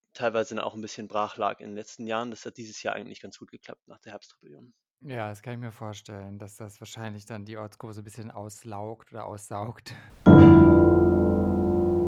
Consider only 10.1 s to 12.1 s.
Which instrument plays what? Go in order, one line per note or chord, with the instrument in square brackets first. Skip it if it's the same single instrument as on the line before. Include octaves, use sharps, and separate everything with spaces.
[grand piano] G1 F2 D3 A3 E4 [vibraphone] F4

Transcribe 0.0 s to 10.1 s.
teilweise dann auch ein bisschen brach lag in den letzten Jahren. Das hat dieses Jahr eigentlich ganz gut geklappt nach der Herbstrebellion. Ja, das kann ich mir vorstellen, dass das wahrscheinlich dann die Ortsgruppe so ein bisschen auslaugt oder aussaugt.